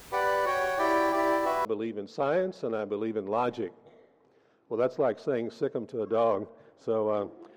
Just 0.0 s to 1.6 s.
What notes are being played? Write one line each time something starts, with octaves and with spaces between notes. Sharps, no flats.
G4 B4 D5 F#5
F#4 C#5 G5
E4 G4 D5 G5
E4 G4 D5
F#4 B4 E5